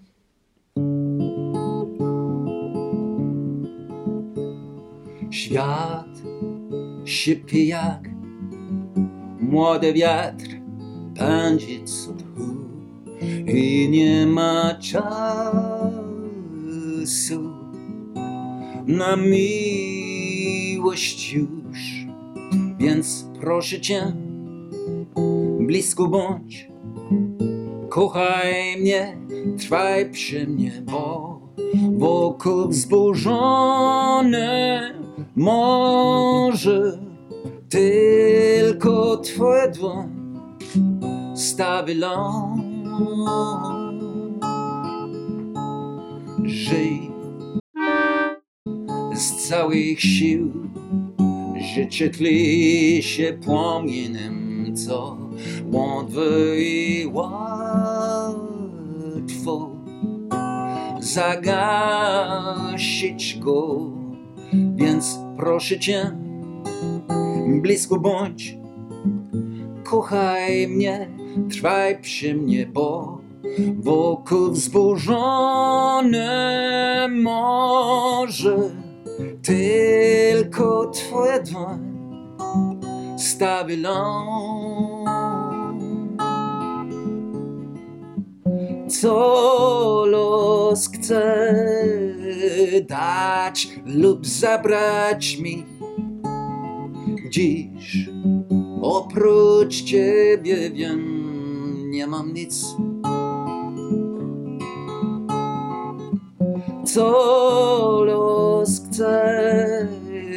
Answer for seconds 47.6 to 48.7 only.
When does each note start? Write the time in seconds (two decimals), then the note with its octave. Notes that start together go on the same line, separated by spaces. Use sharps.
47.76 D#4
47.80 G4
47.85 D4